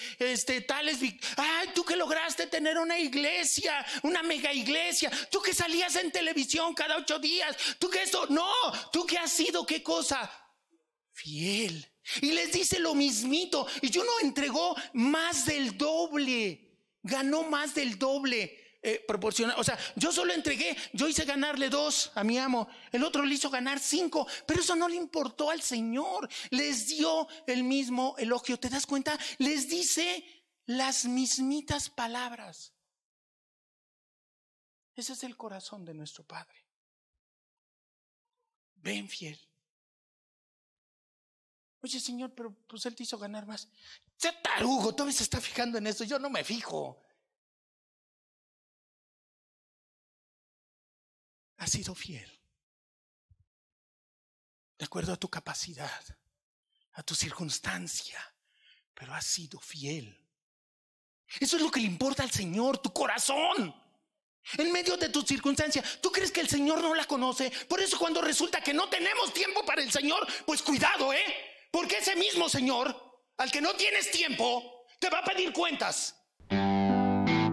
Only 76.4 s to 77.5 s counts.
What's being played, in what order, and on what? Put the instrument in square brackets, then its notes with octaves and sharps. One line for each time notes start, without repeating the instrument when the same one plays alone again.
[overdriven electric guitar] G2 [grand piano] G3
[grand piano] B3
[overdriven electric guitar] A2 [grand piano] E3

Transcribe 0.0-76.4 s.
este, tales, ay, tú que lograste tener una iglesia, una mega iglesia, tú que salías en televisión cada ocho días, tú que esto, no, tú que has sido, ¿qué cosa? Fiel. Y les dice lo mismito, y yo no entregó más del doble, ganó más del doble. Eh, o sea, yo solo entregué, yo hice ganarle dos a mi amo, el otro le hizo ganar cinco, pero eso no le importó al Señor, les dio el mismo elogio, ¿te das cuenta? Les dice las mismitas palabras. Ese es el corazón de nuestro Padre. Ven fiel. Oye, Señor, pero pues Él te hizo ganar más. Ya tarugo, todavía se está fijando en eso, yo no me fijo. Has sido fiel. De acuerdo a tu capacidad, a tu circunstancia, pero has sido fiel. Eso es lo que le importa al Señor, tu corazón. En medio de tu circunstancia, ¿tú crees que el Señor no la conoce? Por eso cuando resulta que no tenemos tiempo para el Señor, pues cuidado, ¿eh? Porque ese mismo Señor, al que no tienes tiempo, te va a pedir cuentas.